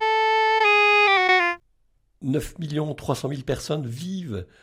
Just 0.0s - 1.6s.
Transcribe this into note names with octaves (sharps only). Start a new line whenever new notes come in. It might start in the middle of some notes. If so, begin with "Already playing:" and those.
Already playing: A4
A4
G#4
G4
F#4
F#4
F4